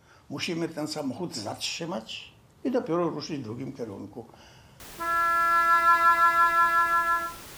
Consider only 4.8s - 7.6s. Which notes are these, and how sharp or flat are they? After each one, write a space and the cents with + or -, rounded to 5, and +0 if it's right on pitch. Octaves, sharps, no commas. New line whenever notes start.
E4 +45